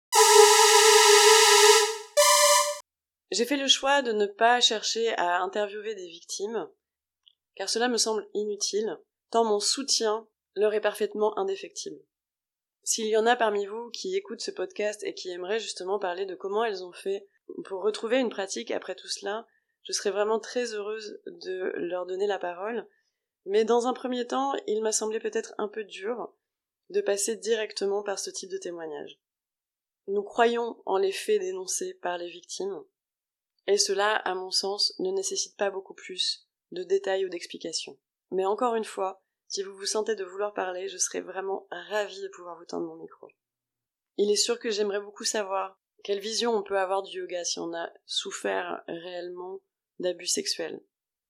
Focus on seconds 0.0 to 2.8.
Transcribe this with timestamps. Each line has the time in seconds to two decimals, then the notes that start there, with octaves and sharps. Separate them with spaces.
0.12 G#4 A4 A#5 B5
2.17 D5 B5 C6